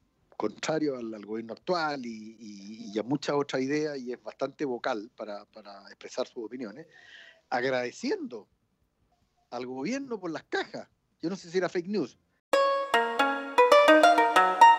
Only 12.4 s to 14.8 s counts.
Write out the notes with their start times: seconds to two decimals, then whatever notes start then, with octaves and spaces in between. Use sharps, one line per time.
12.53 C#5
12.94 A#3
13.19 C#4
13.58 B4
13.72 D5
13.88 D#4
14.03 F5
14.18 A#4
14.36 F#3
14.61 A#5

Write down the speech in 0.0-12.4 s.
contrario al, gobierno actual y, a muchas otras ideas y es bastante vocal para, expresar sus opiniones, agradeciendo al gobierno por las cajas. Yo no sé si era fake news.